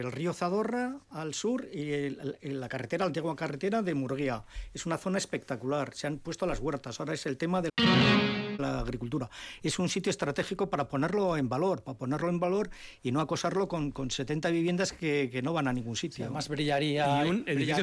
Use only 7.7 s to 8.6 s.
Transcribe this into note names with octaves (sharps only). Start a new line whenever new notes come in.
A#3
F#3
C3
G#3